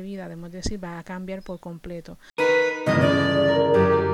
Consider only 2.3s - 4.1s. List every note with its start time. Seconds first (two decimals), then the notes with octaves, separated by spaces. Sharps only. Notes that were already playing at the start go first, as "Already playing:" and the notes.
2.38 D#4 A#4 B4 D#7
2.86 G1 E2 C3 D#3 A3 D#5
3.01 C#3 D5
3.48 A#4
3.74 F#2 G4
3.93 D5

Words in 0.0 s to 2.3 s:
vida, debemos decir, va a cambiar por completo,